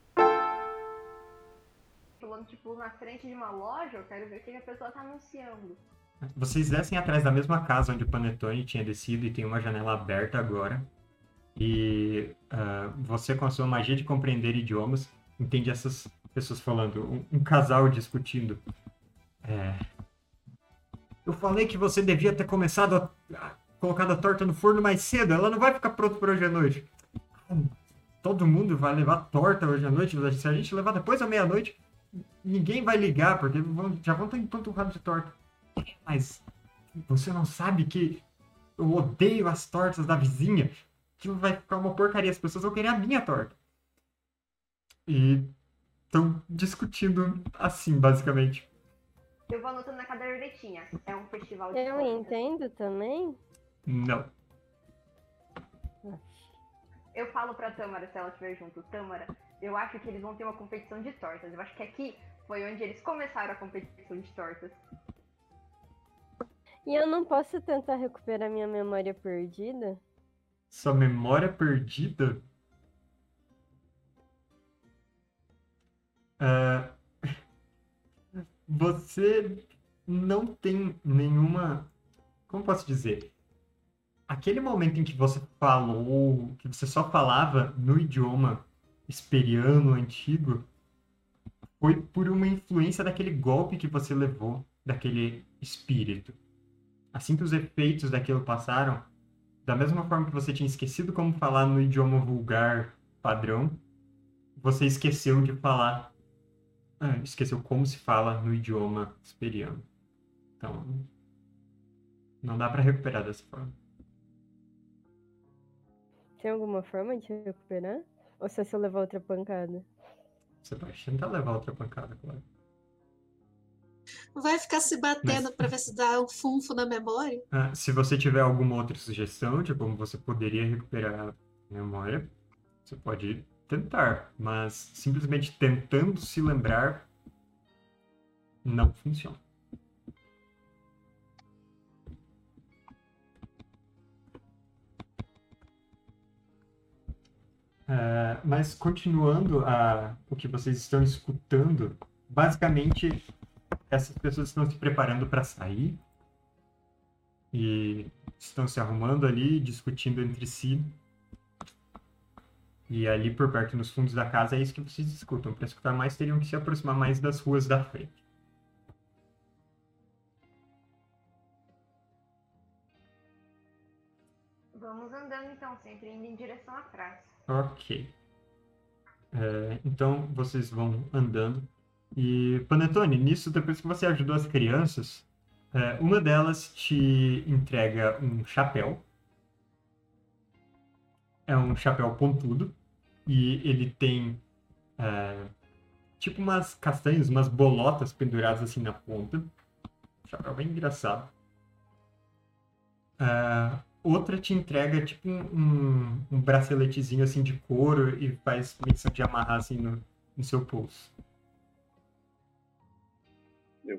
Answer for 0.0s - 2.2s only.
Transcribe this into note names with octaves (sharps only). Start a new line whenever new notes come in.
F4 A4 G5